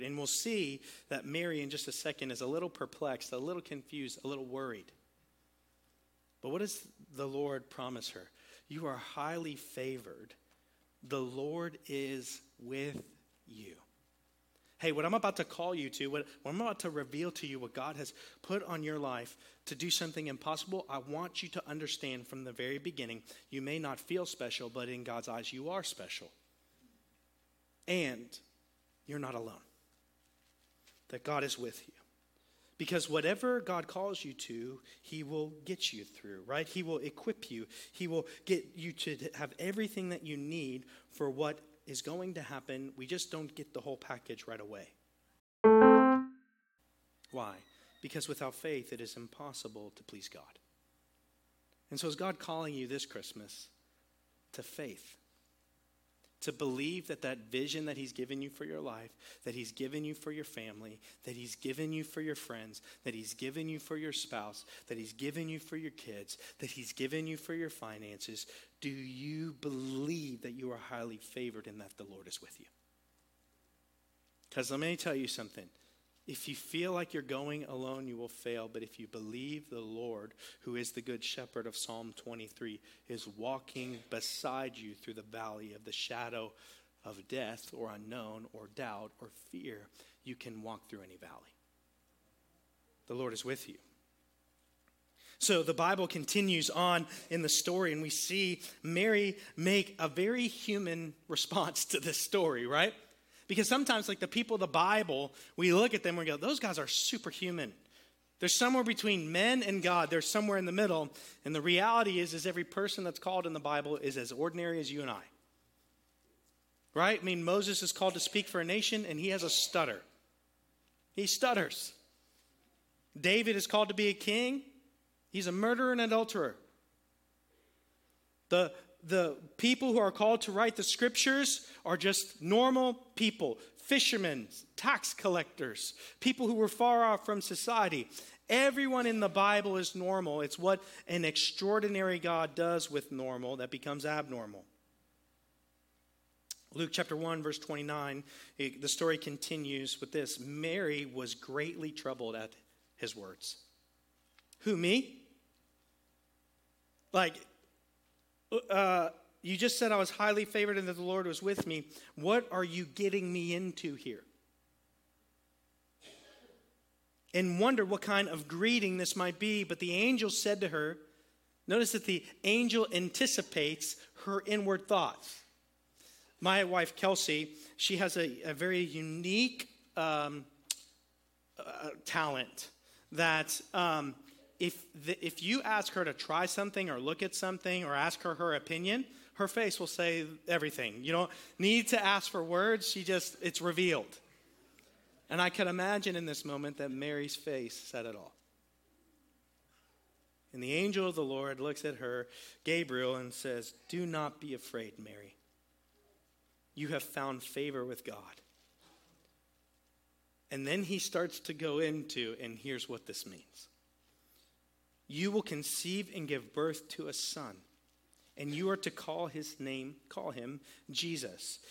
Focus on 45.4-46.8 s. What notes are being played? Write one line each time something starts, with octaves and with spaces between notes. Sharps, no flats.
A3
C4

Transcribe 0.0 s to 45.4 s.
And we'll see that Mary, in just a second, is a little perplexed, a little confused, a little worried. But what does the Lord promise her? You are highly favored. The Lord is with you. Hey, what I'm about to call you to, what, what, I'm about to reveal to you, what God has put on your life to do something impossible, I want you to understand from the very beginning you may not feel special, but in God's eyes, you are special. And you're not alone, that God is with you. Because whatever God calls you to, He will get you through, right? He will equip you. He will get you to have everything that you need for what is going to happen. We just don't get the whole package right away.